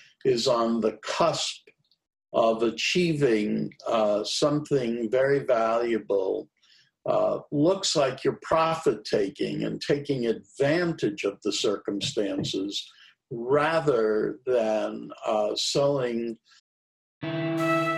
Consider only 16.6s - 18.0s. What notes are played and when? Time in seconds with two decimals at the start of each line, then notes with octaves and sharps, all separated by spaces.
17.23 D#3 E4
17.58 E5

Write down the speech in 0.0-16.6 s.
is on the cusp of achieving uh, something very valuable uh, looks like you're profit taking and taking advantage of the circumstances rather than uh, selling